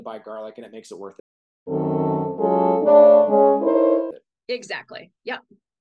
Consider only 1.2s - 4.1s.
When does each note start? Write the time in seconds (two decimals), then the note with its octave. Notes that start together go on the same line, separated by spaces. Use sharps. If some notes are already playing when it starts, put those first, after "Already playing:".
1.68 F#2 D#3 C4 A4
2.39 F#3 G#3 C#4 F4 A4
2.82 C#3 A3 C#4 D4
3.28 G#3 C#4
3.61 D#4 E4 A4 A#4 C5 C#5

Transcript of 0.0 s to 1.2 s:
buy garlic and it makes it worth